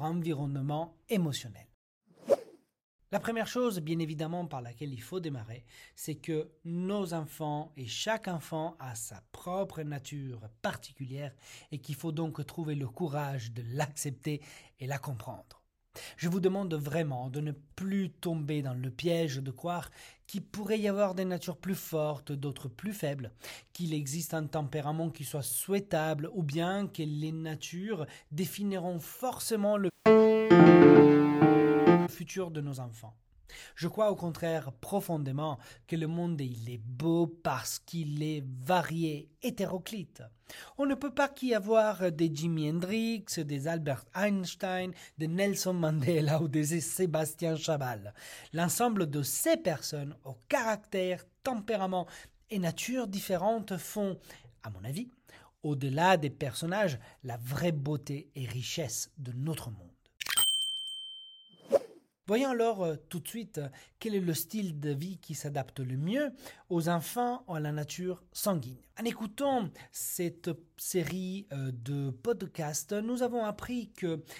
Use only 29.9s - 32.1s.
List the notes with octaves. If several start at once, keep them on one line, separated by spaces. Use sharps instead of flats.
A3
F3
D#3
F3
D3
D3
D#3
F3